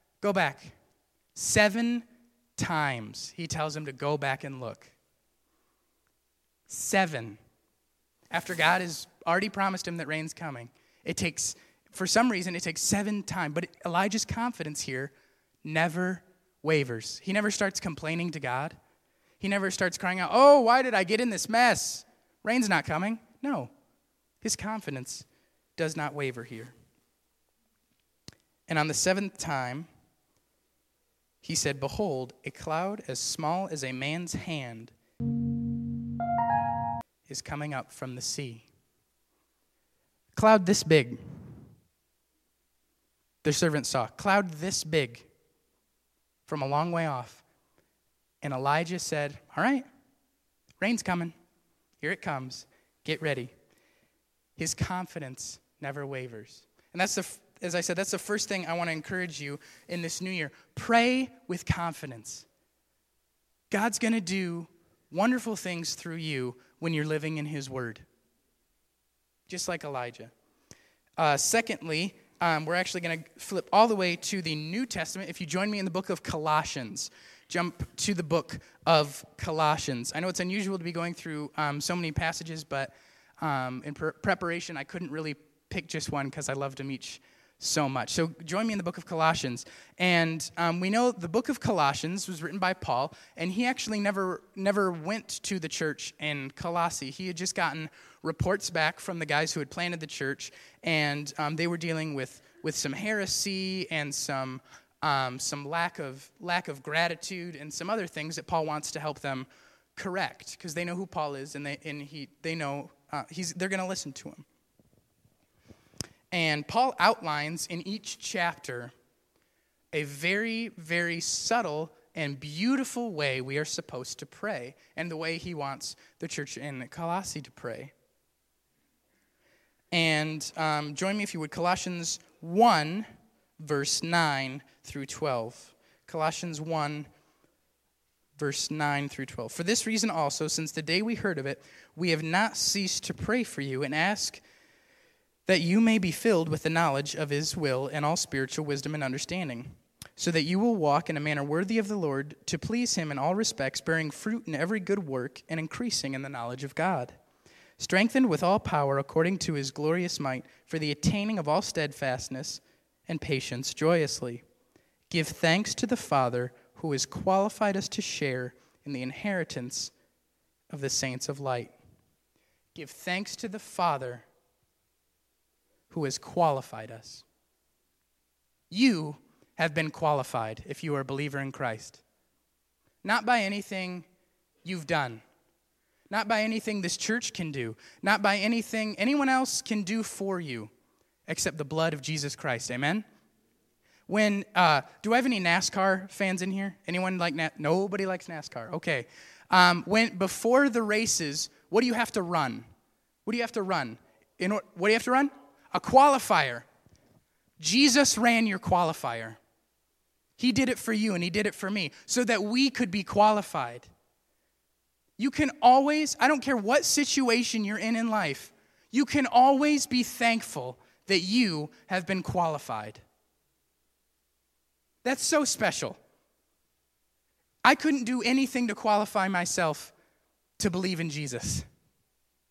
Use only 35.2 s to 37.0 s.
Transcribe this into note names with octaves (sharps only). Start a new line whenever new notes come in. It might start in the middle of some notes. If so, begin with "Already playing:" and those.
Already playing: F2 C#3 A#3
F5
A#5
G#5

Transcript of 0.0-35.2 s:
Go back. Seven times he tells him to go back and look. Seven. After God has already promised him that rain's coming, it takes, for some reason, it takes seven times. But Elijah's confidence here never wavers. He never starts complaining to God. He never starts crying out, Oh, why did I get in this mess? Rain's not coming. No. His confidence does not waver here. And on the seventh time, he said, Behold, a cloud as small as a man's hand